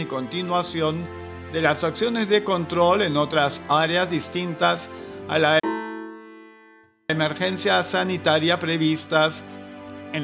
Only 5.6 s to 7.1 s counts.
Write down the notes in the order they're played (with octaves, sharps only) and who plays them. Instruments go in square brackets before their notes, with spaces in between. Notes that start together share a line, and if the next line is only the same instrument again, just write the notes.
[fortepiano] A3 [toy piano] E4 F#4